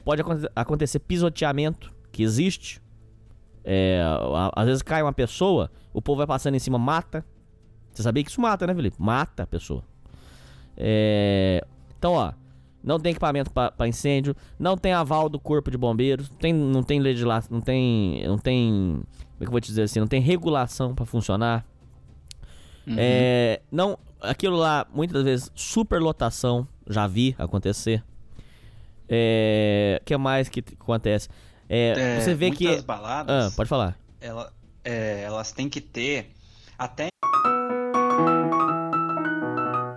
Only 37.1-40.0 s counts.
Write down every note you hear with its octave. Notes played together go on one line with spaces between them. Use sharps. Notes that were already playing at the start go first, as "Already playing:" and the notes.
C#6
D#6
B3 E6
B3
B3 C#6
C#6
E3
E6
E3
C#6
D#6
E3 E6
E3 E6
E6
D#4
F#6
B2
E6
B2
D#6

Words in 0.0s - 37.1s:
pode acontecer pisoteamento, que existe. É, às vezes cai uma pessoa, o povo vai passando em cima, mata. Você sabia que isso mata, né, Felipe? Mata a pessoa. É, então, ó, não tem equipamento para incêndio, não tem aval do corpo de bombeiros, tem, não tem legislação, não tem, não tem, como é que eu vou te dizer assim, não tem regulação para funcionar. Uhum. É, não, aquilo lá, muitas vezes, superlotação, já vi acontecer. É, que mais que acontece? É, é, você vê que baladas, ah, pode falar. Ela, é, elas têm que ter até